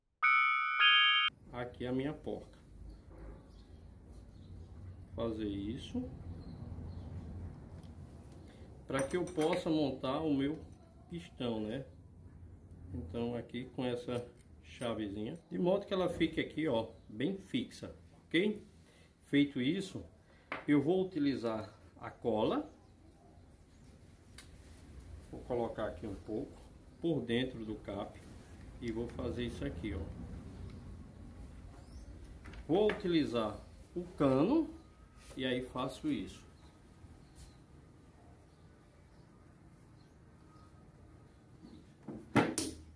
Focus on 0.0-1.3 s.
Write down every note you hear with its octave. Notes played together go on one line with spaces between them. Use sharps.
D#6 E6 F#6 C#7 D7
D#6 F6 G#6 D#7 F7 G7